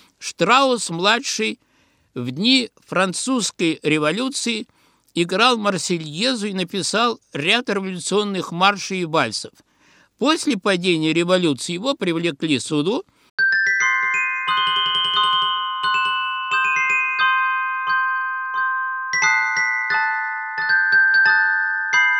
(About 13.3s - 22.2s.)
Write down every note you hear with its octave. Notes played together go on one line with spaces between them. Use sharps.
G6
A6
B6
C6 D#6 F#6 C7
C7
D#7
C6 D#6 F#6 F#7
G7
F#7
G7
F#7
G7
F#7
C6 D#6 F#6 G7
F#7
G7
F#7
C6 D#6 F#6 F#7
E7
F#7
C6 D#6 G6 E7
D#7
C7
D#7
C6 D#6 G6
C6 D#6 G6
C6 D#6 G6
B6
A5 D#6 F#6 C7
B6
A5 D#6 F#6 A6
A5 D#6 F#6 A6
G6
G6
G6
A5 D#6 F#6 A6
B5 D#6 G6 C7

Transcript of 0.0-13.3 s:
Штраус-младший в дни французской революции играл Марсельезу и написал ряд революционных маршей и вальсов. После падения революции его привлекли суду,